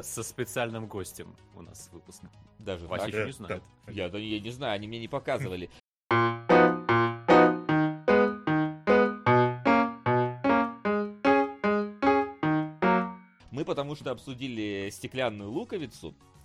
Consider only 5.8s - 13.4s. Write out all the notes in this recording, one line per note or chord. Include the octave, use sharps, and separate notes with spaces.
A#2
F3 B3 D#4 F#4
A#2
F3 B3 D#4 F#4
D#3
G#3 B3
D#3
G#3 B3
B2
A#3 C#4
B2
C#4
A#3
G#3
C#4 G#4
G#3
C#4 G#4
D#3
F#3 A#3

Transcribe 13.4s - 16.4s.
Мы потому что обсудили стеклянную луковицу,